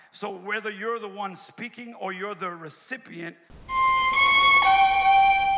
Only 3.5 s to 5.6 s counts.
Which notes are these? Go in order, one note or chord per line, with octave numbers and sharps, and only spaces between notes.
C6
C#6
G5
G5